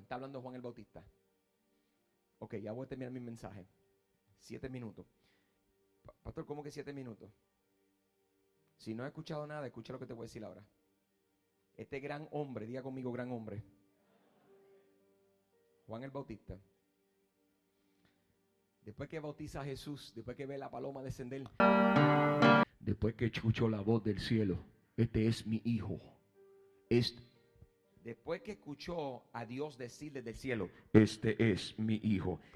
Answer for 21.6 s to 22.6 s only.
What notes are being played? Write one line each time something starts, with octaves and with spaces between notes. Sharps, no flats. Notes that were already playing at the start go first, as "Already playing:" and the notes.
Already playing: G3 A#3
D3
G3 A#3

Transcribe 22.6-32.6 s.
después que escuchó la voz del cielo, este es mi hijo. Este, después que escuchó a Dios decir desde el cielo, este es mi hijo.